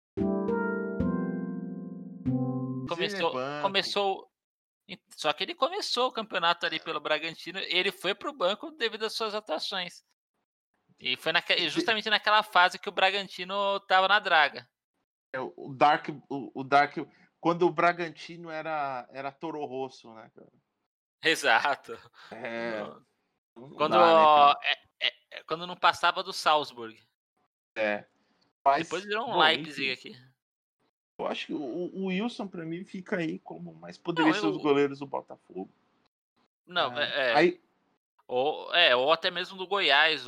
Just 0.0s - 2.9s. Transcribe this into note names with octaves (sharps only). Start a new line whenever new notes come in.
G3 A3 D4 E4 G4
A3 A#4
F3 G3 B3 C4 C5
C3 B3 C4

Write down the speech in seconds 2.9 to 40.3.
começou, é começou. Só que ele começou o campeonato ali pelo Bragantino. Ele foi para o banco devido às suas atuações. E foi naque, justamente naquela fase que o Bragantino estava na draga. É, o Dark, o, o, Dark, quando o Bragantino era era Toro Rosso, né, cara? Exato. É, quando, dá, né, é, é, é, quando não passava do Salzburg. É. Mas, Depois virou um Leipzig aqui. Eu acho que o, o Wilson, para mim, fica aí como mais poderia ser os goleiros do Botafogo. Não, é. é, é. Aí... Ou, é, ou até mesmo do Goiás,